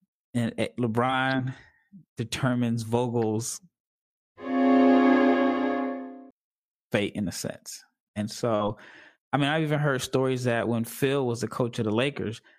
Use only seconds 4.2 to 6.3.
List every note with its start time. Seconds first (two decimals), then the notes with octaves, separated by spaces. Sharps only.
4.39 C4 D4 F4 G#4 C#5